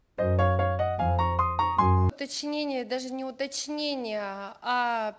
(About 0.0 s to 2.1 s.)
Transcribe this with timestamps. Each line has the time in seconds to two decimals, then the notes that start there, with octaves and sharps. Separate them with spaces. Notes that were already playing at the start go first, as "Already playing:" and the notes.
0.18 F#2 C5 D#5
0.39 C#5 F5
0.59 C#5 F5
0.79 D#5 F#5
0.99 F2 F5 G#5
1.19 A#5 C#6
1.39 C6 D#6
1.59 A#5 C#6
1.78 F#2 G#5 C6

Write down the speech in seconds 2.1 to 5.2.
уточнение, даже не уточнение, а